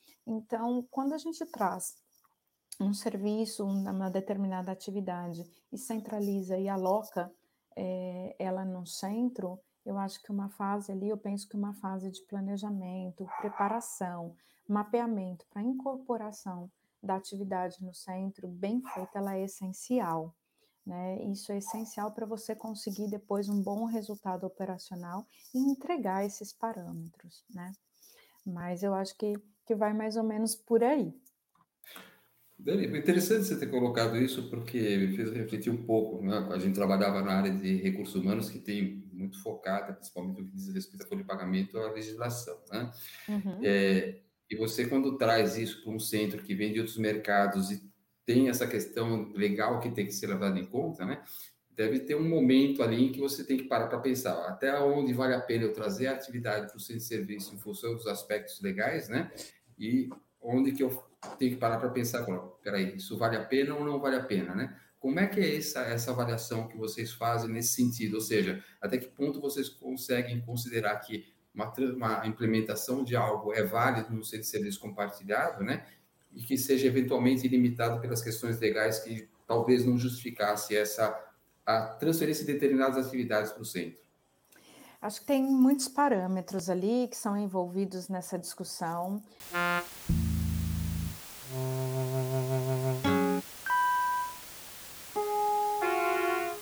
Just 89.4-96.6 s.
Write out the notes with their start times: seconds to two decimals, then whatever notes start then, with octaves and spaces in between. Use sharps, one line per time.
89.53 F3
90.09 A1 E2
91.44 C3
93.04 F#3 C#4 G#4
93.66 B5 G6
95.16 G#4
95.81 F4 F#4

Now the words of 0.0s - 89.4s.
Então, quando a gente traz um serviço, uma determinada atividade e centraliza e aloca é, ela no centro, eu acho que uma fase ali, eu penso que uma fase de planejamento, preparação, mapeamento para incorporação da atividade no centro, bem feita, ela é essencial. Né? Isso é essencial para você conseguir depois um bom resultado operacional e entregar esses parâmetros, né? Mas eu acho que, que vai mais ou menos por aí. Dani, é interessante você ter colocado isso, porque me fez refletir um pouco. Né? A gente trabalhava na área de recursos humanos, que tem muito focada, principalmente no que diz respeito à folha de pagamento, à legislação. Né? Uhum. É, e você, quando traz isso para um centro que vem de outros mercados e tem essa questão legal que tem que ser levada em conta, né? deve ter um momento ali em que você tem que parar para pensar até onde vale a pena eu trazer a atividade para o centro de serviço em função dos aspectos legais, né? E onde que eu tenho que parar para pensar, peraí, isso vale a pena ou não vale a pena, né? Como é que é essa, essa avaliação que vocês fazem nesse sentido? Ou seja, até que ponto vocês conseguem considerar que uma, uma implementação de algo é válido no centro de serviço compartilhado, né? E que seja eventualmente ilimitado pelas questões legais que talvez não justificasse essa a transferência de determinadas atividades para o centro. Acho que tem muitos parâmetros ali que são envolvidos nessa discussão.